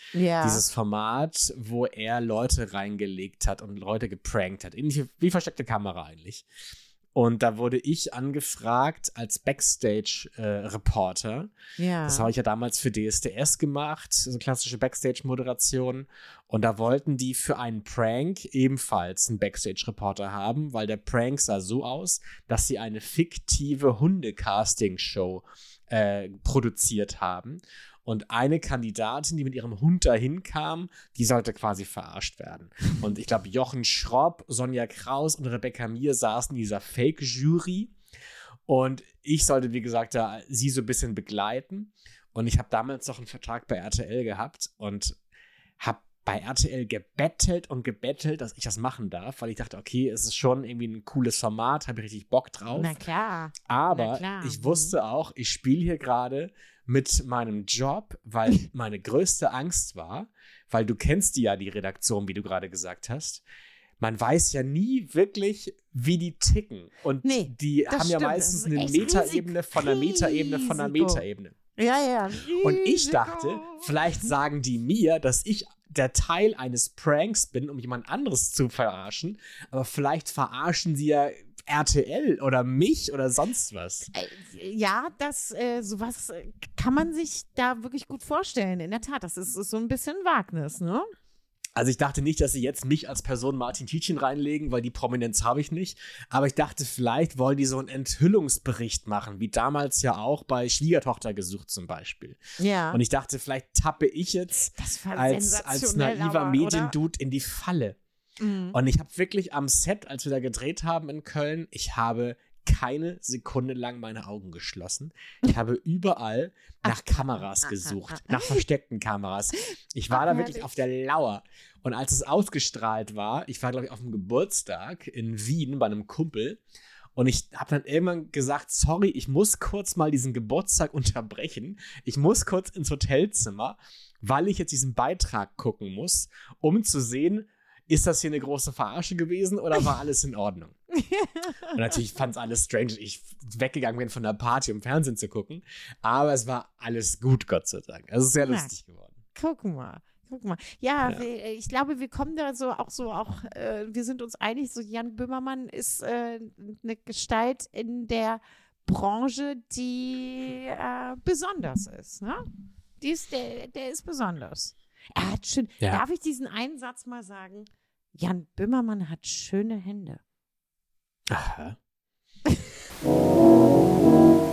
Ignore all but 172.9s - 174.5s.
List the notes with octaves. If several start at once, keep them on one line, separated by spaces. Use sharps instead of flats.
F#2 C#3 E3 B3 D#4
B2 A#3 C#4 E4
E2 C#3 F#3
F#2 D#3 A#3 E4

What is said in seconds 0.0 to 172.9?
Ja. Dieses Format, wo er Leute reingelegt hat und Leute geprankt hat. Ähnlich wie versteckte Kamera eigentlich. Und da wurde ich angefragt als Backstage-Reporter. ja. Das habe ich ja damals für DSDS gemacht, so klassische Backstage-Moderation. Und da wollten die für einen Prank ebenfalls einen Backstage-Reporter haben, weil der Prank sah so aus, dass sie eine fiktive Hunde-Casting-Show äh, produziert haben. Und eine Kandidatin, die mit ihrem Hund dahin kam, die sollte quasi verarscht werden. Und ich glaube, Jochen Schropp, Sonja Kraus und Rebecca Mir saßen in dieser Fake-Jury. Und ich sollte, wie gesagt, da sie so ein bisschen begleiten. Und ich habe damals noch einen Vertrag bei RTL gehabt und bei RTL gebettelt und gebettelt, dass ich das machen darf, weil ich dachte, okay, es ist schon irgendwie ein cooles Format, habe ich richtig Bock drauf. Na klar. Na Aber klar. ich wusste auch, ich spiele hier gerade mit meinem Job, weil meine größte Angst war, weil du kennst die ja, die Redaktion, wie du gerade gesagt hast. Man weiß ja nie wirklich, wie die ticken. Und Nee, die haben ja stimmt. meistens Das ist eine Metaebene von einer Metaebene von einer. Metaebene. Ja, ja. Und ich dachte, vielleicht sagen die mir, dass ich der Teil eines Pranks bin, um jemand anderes zu verarschen. Aber vielleicht verarschen sie ja RTL oder mich oder sonst was. Äh, Ja, das, äh, sowas äh, kann man sich da wirklich gut vorstellen. In der Tat, das ist, ist so ein bisschen Wagnis, ne? Also ich dachte nicht, dass sie jetzt mich als Person Martin Tietjen reinlegen, weil die Prominenz habe ich nicht. Aber ich dachte, vielleicht wollen die so einen Enthüllungsbericht machen, wie damals ja auch bei Schwiegertochter gesucht zum Beispiel. Ja. Und ich dachte, vielleicht tappe ich jetzt als, als naiver aber, Mediendude in die Falle. Mhm. Und ich habe wirklich am Set, als wir da gedreht haben in Köln, ich habe keine Sekunde lang meine Augen geschlossen. Ich habe überall nach Kameras gesucht, nach versteckten Kameras. Ich war da wirklich auf der Lauer. Und als es ausgestrahlt war, ich war, glaube ich, auf dem Geburtstag in Wien bei einem Kumpel. Und ich habe dann irgendwann gesagt, sorry, ich muss kurz mal diesen Geburtstag unterbrechen. Ich muss kurz ins Hotelzimmer, weil ich jetzt diesen Beitrag gucken muss, um zu sehen, ist das hier eine große Verarsche gewesen oder war alles in Ordnung? Und natürlich fand es alles strange, ich weggegangen bin von der Party, um Fernsehen zu gucken. Aber es war alles gut, Gott sei Dank. Also es ist sehr Na. lustig geworden. Guck mal. Guck mal. Ja, wir- ich glaube, wir kommen da so auch so auch, äh, wir sind uns einig, so Jan Böhmermann ist äh, eine Gestalt in der Branche, die äh, besonders ist. Ne? Die ist, der, der ist besonders. Er hat schön. Ja. Darf ich diesen einen Satz mal sagen? Jan Böhmermann hat schöne Hände. Aha.